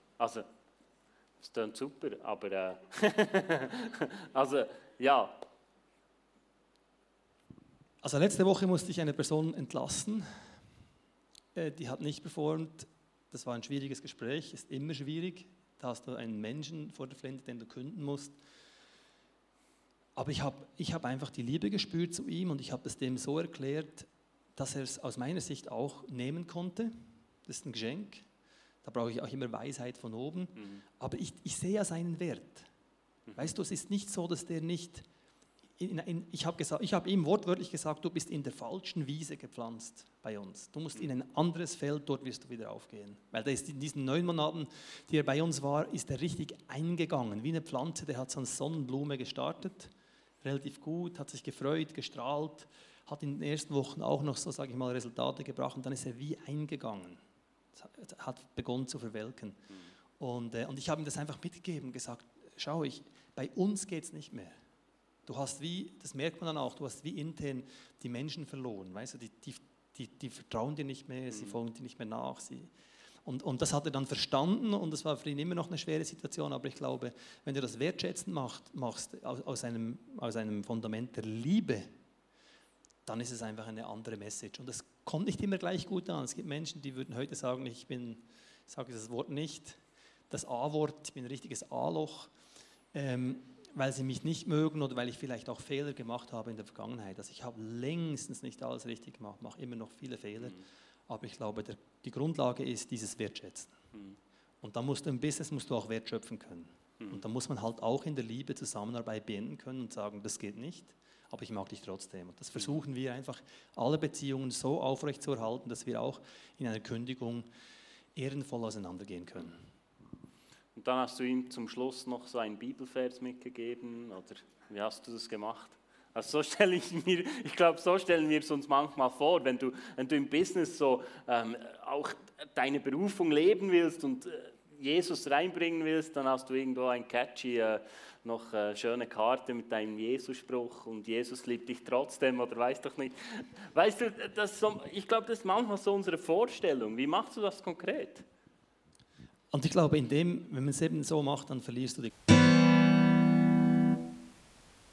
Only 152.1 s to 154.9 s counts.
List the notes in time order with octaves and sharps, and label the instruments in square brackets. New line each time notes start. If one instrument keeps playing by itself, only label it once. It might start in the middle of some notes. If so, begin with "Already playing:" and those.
[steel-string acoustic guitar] E3 G3 B3 C5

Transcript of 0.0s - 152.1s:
Also, es klingt super, aber äh, also ja, also letzte Woche musste ich eine Person entlassen, äh, die hat nicht performt. Das war ein schwieriges Gespräch, ist immer schwierig. Da hast du einen Menschen vor der Flinte, den du künden musst. Aber ich habe ich hab einfach die Liebe gespürt zu ihm und ich habe es dem so erklärt, dass er es aus meiner Sicht auch nehmen konnte. Das ist ein Geschenk. Da brauche ich auch immer Weisheit von oben. Mhm. Aber ich, ich sehe ja seinen Wert. Mhm. Weißt du, es ist nicht so, dass der nicht in, in, ich habe hab ihm wortwörtlich gesagt, du bist in der falschen Wiese gepflanzt bei uns. Du musst in ein anderes Feld, dort wirst du wieder aufgehen. Weil der ist in diesen neun Monaten, die er bei uns war, ist er richtig eingegangen, wie eine Pflanze, der hat so eine Sonnenblume gestartet, relativ gut, hat sich gefreut, gestrahlt, hat in den ersten Wochen auch noch so, sage ich mal, Resultate gebracht und dann ist er wie eingegangen, hat begonnen zu verwelken. Und, äh, und ich habe ihm das einfach mitgegeben, gesagt, schau, ich, bei uns geht es nicht mehr. Du hast wie, das merkt man dann auch, du hast wie intern die Menschen verloren. Weißt du, die, die, die, die vertrauen dir nicht mehr, sie mhm. folgen dir nicht mehr nach. Sie, und, und das hat er dann verstanden und das war für ihn immer noch eine schwere Situation, aber ich glaube, wenn du das wertschätzend macht, machst, aus, aus, einem, aus einem Fundament der Liebe, dann ist es einfach eine andere Message. Und das kommt nicht immer gleich gut an. Es gibt Menschen, die würden heute sagen, ich bin, ich sage das Wort nicht, das A-Wort, ich bin ein richtiges A-Loch. Ähm, weil sie mich nicht mögen oder weil ich vielleicht auch Fehler gemacht habe in der Vergangenheit. Also ich habe längstens nicht alles richtig gemacht, mache immer noch viele Fehler. Mhm. Aber ich glaube, der, die Grundlage ist dieses Wertschätzen. Mhm. Und dann musst du im Business musst du auch wertschöpfen können. Mhm. Und da muss man halt auch in der Liebe Zusammenarbeit beenden können und sagen, das geht nicht, aber ich mag dich trotzdem. Und das versuchen wir einfach, alle Beziehungen so aufrechtzuerhalten, dass wir auch in einer Kündigung ehrenvoll auseinandergehen können. Und dann hast du ihm zum Schluss noch so einen Bibelvers mitgegeben oder wie hast du das gemacht? Also so stelle ich mir, ich glaube, so stellen wir es uns manchmal vor, wenn du, wenn du im Business so ähm, auch deine Berufung leben willst und äh, Jesus reinbringen willst, dann hast du irgendwo ein catchy, äh, noch äh, schöne Karte mit deinem Jesus-Spruch und Jesus liebt dich trotzdem oder weiß doch nicht. Weißt du, das so, ich glaube, das ist manchmal so unsere Vorstellung. Wie machst du das konkret? Und ich glaube, in dem, wenn man es eben so macht, dann verlierst du die